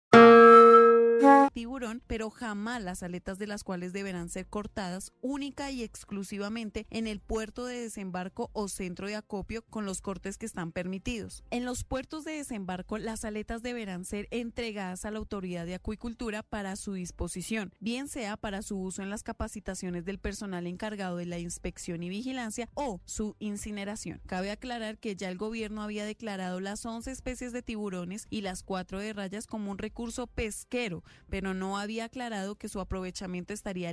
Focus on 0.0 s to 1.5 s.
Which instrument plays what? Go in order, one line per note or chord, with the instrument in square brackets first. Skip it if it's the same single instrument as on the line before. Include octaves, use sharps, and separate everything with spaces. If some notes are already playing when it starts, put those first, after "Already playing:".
[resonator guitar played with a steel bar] A#3 [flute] E6
[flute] C#4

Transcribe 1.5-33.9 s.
tiburón, pero jamás las aletas de las cuales deberán ser cortadas única y exclusivamente en el puerto de desembarco o centro de acopio con los cortes que están permitidos. En los puertos de desembarco, las aletas deberán ser entregadas a la autoridad de acuicultura para su disposición, bien sea para su uso en las capacitaciones del personal encargado de la inspección y vigilancia o su incineración. Cabe aclarar que ya el gobierno había declarado las 11 especies de tiburones y las cuatro de rayas como un recurso pesquero, pero no había aclarado que su aprovechamiento estaría